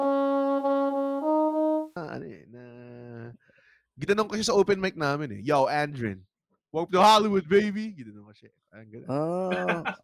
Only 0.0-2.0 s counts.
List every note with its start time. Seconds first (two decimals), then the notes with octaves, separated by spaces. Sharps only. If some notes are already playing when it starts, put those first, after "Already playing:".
Already playing: C#4
0.62 C#4
0.92 C#4
1.22 D#4
1.51 D#4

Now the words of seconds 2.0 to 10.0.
ano eh, na ginanong ko siya sa open mic namin eh. Yo, Andrin. Welcome to Hollywood baby. Ginanong ko siya. Ang ganun. Ah,